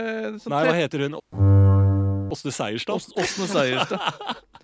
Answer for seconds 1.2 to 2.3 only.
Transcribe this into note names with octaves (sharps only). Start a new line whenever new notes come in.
G2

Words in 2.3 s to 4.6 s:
Åsne Seierstad? Åsne Seierstad.